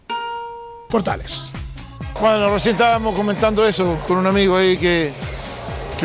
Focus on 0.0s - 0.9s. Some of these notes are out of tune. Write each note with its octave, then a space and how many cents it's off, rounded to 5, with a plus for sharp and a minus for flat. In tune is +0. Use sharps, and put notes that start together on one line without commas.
A#4 +10